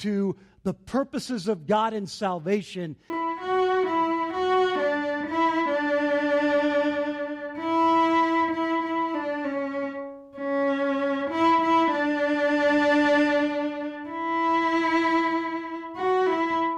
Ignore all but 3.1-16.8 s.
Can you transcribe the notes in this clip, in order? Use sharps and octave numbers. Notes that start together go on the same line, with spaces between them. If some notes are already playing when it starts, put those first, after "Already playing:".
Already playing: E4
F#4
E4
F#4
D4
E4
D4
E4
E4
E4
D4
C#4
C#4
E4
E4
D4
E4
F#4
E4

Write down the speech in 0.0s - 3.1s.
to the purposes of God in salvation.